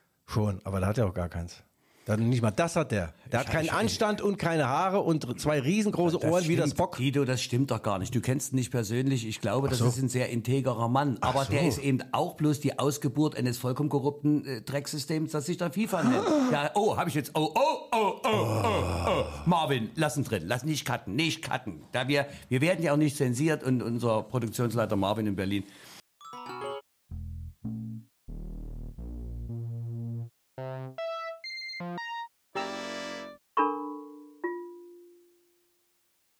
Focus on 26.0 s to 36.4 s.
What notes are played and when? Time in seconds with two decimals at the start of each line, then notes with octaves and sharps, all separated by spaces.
26.21 D6 E6
26.33 B3 A#5 B5
26.46 B2 F#4 G#5 F6
26.61 G#4 C#5 F#7 G7
27.11 E1
27.64 A#2 A3 C#4
28.28 D#1
28.98 A#1
29.49 A#2
30.58 C3
30.98 E5
31.44 C7
31.80 F3
31.98 A#5
32.55 F#1 A3 A#3 E4 G4 D5 A#5 E6
33.57 D4 A4 A#4 A#5 B5 C#6
34.44 F4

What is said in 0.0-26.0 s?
schon. Aber da hat er auch gar keins. Dann nicht mal das hat der. Der hat keinen Anstand und keine Haare und zwei riesengroße Ohren wie das stimmt, Bock. Guido, das stimmt doch gar nicht. Du kennst ihn nicht persönlich. Ich glaube, das so. ist ein sehr integerer Mann. Aber so. der ist eben auch bloß die Ausgeburt eines vollkommen korrupten äh, Drecksystems, das sich da FIFA nennt. Ja, oh, habe ich jetzt. Oh, oh, oh, oh, oh, oh. Marvin, lass ihn drin. Lass nicht cutten, nicht cutten. Da wir, wir werden ja auch nicht zensiert und unser Produktionsleiter Marvin in Berlin.